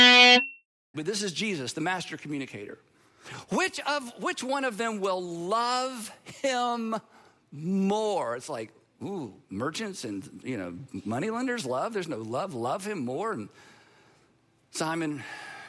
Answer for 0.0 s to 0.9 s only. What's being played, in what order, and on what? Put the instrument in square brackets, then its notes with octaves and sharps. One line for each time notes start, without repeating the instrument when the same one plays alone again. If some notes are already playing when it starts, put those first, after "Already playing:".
Already playing: [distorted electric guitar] B3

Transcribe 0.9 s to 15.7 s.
But this is Jesus, the master communicator. Which of which one of them will love him more? It's like, ooh, merchants and you know, money lenders love. There's no love, love him more. And Simon